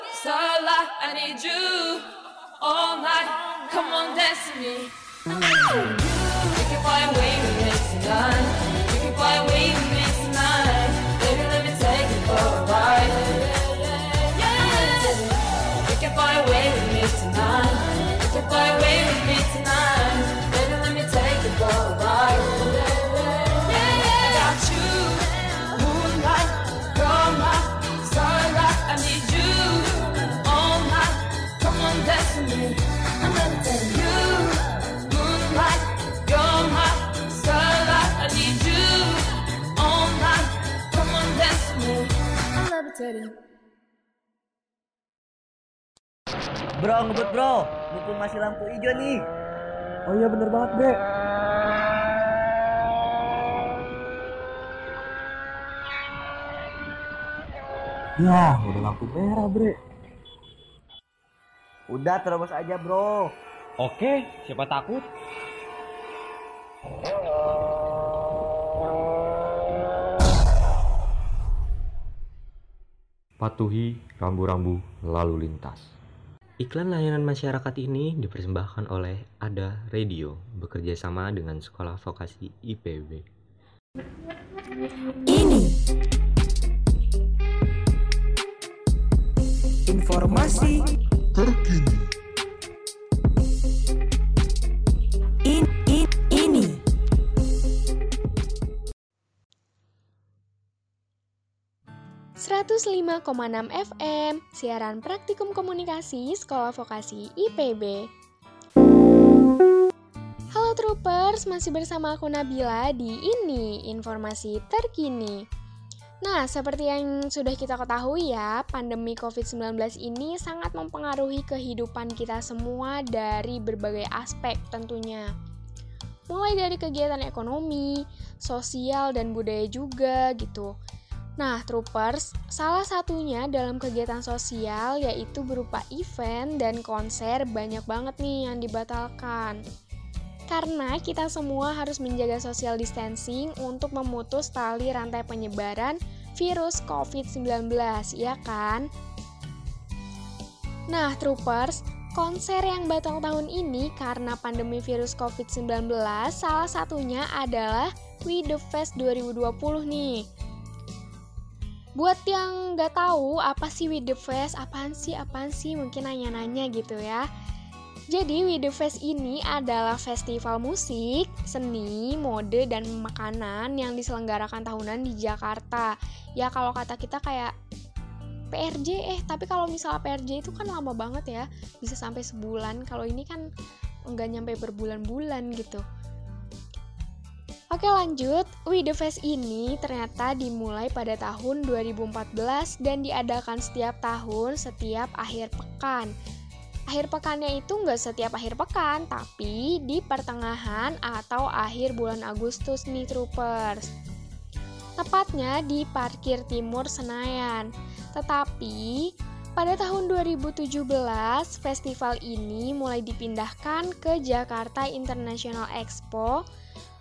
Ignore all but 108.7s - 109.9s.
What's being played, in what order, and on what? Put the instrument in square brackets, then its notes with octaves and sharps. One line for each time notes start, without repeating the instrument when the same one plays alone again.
[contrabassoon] A#1 [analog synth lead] C4
[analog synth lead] F#4